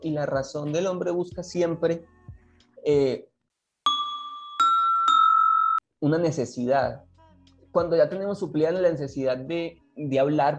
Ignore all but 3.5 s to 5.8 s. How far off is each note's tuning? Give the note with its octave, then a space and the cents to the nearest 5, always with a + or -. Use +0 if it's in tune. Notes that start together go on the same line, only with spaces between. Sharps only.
D6 +5
E6 +40
E6 -20